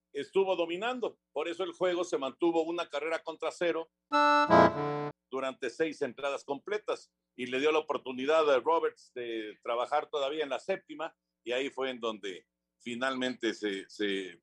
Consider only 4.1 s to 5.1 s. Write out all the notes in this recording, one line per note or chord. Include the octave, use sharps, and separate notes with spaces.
D4 E6
F2 A#2 F3 G#3 E4
D3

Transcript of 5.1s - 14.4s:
durante seis entradas completas y le dio la oportunidad a Roberts de trabajar todavía en la séptima y ahí fue en donde finalmente se,